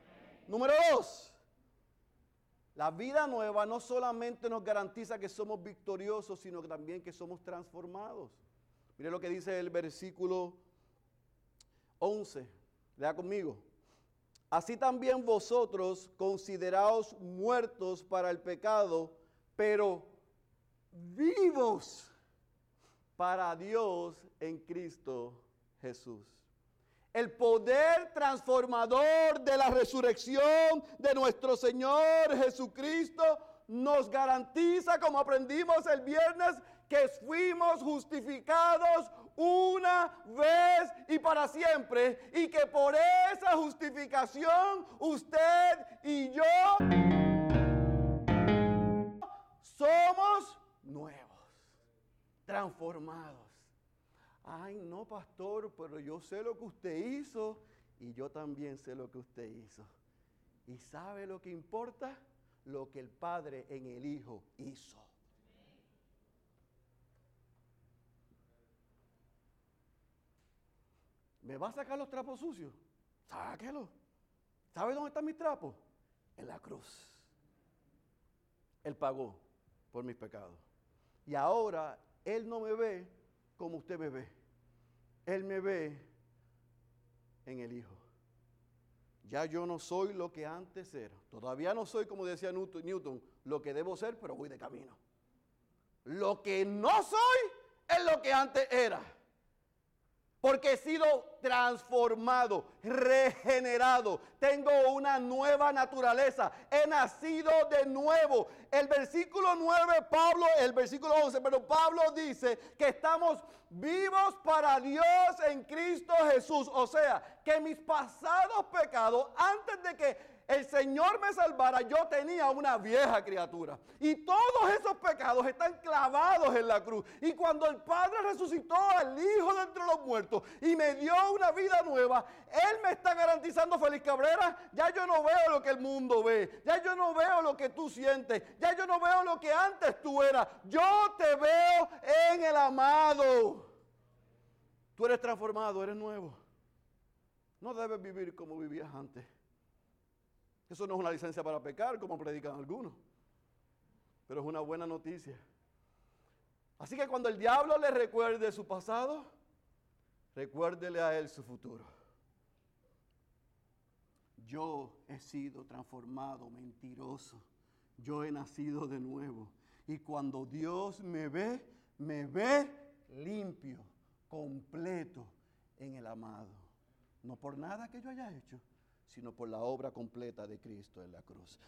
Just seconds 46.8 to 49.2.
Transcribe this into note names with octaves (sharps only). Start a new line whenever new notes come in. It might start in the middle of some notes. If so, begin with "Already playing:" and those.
Already playing: F#1 F#2 C#3
F3
D#3
C2 A#2
A#1 G#2 F3
G#3